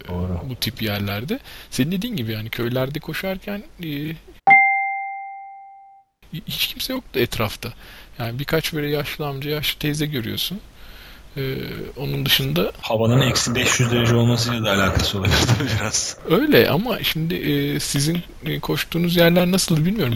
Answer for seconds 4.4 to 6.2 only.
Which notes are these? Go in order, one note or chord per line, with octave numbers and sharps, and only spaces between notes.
G5 C7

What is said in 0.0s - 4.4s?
bu tip yerlerde. Senin dediğin gibi yani köylerde koşarken e,